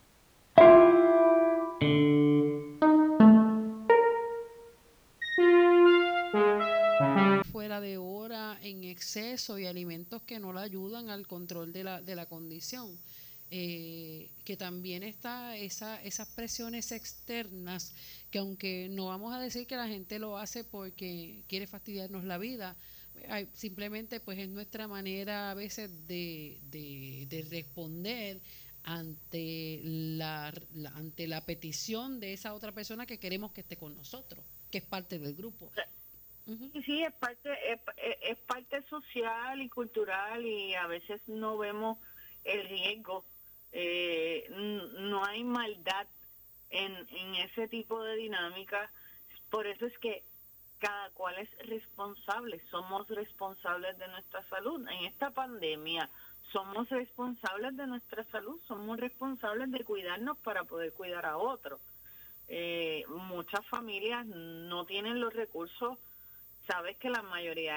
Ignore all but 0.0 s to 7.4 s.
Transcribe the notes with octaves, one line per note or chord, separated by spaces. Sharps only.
E4 F4 G4 E5
D3
D#4
A3
A#4
A#6
F4
F5
G#3
E5
C#3
G3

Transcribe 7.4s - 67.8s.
fuera de hora en exceso y alimentos que no le ayudan al control de la, de la condición. Eh, que también está esa, esas presiones externas, que aunque no vamos a decir que la gente lo hace porque quiere fastidiarnos la vida, simplemente pues es nuestra manera a veces de, de, responder ante la, ante la petición de esa otra persona que queremos que esté con nosotros, que es parte del grupo. Sí, es parte es, parte social y cultural y a veces no vemos el riesgo. Eh, no hay maldad en, en ese tipo de dinámica. Por eso es que cada cual es responsable, somos responsables de nuestra salud. En esta pandemia somos responsables de nuestra salud, somos responsables de cuidarnos para poder cuidar a otros. Eh, muchas familias no tienen los recursos, sabes que la mayoría